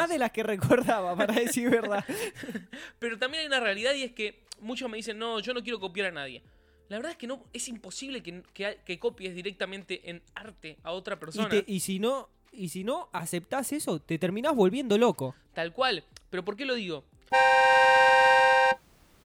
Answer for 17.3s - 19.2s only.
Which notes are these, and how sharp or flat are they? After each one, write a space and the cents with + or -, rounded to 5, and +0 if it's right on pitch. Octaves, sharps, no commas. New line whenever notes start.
C5 +0 G5 +20 A#5 +0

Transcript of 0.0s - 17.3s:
Más de las que recordaba, para decir verdad. Pero también hay una realidad y es que muchos me dicen, no, yo no quiero copiar a nadie. La verdad es que no, es imposible que, que, que copies directamente en arte a otra y, persona. te- y si no, y si no aceptás eso, te terminás volviendo loco. Tal cual. Pero ¿por qué lo digo?